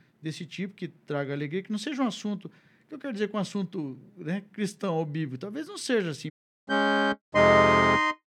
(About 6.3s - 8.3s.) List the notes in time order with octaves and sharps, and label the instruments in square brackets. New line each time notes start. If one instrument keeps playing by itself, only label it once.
[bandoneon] G#3 C#4 G6
[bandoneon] F2 C3 G#3 [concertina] D#4 D#5 C6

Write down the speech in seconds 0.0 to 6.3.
desse tipo que traga alegria, que não seja um assunto que eu quero dizer com um assunto né, cristão ou bíblico, talvez não seja assim,